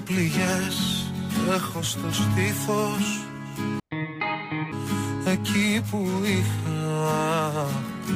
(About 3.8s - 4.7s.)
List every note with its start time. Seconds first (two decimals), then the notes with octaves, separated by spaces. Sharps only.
3.92 D#3
4.21 G#3 D#4 G#4
4.52 D#3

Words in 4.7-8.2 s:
Εκεί που είχα